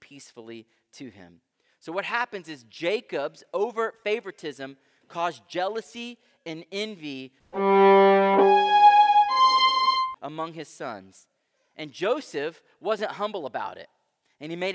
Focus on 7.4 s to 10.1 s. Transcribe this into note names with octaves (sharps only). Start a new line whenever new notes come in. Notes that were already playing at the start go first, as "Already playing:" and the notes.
G3
G#5
C6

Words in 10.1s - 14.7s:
among his sons. And Joseph wasn't humble about it. And he made